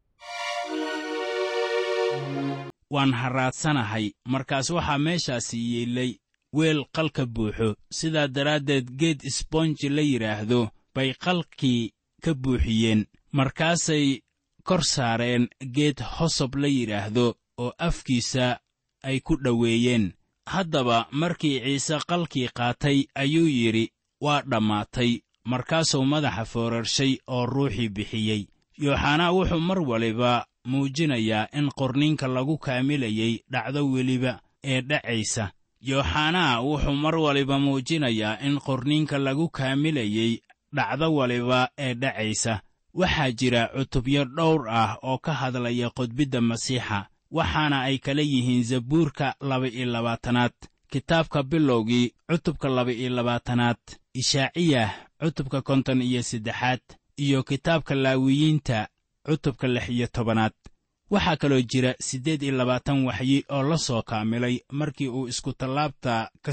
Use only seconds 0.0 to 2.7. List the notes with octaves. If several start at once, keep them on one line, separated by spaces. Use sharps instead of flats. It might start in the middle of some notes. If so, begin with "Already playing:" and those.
D5 F5 A#5 B5 C#6 D6
D#4 F#4 A#4 F#6
F#4 A#4 D5
C#3 F4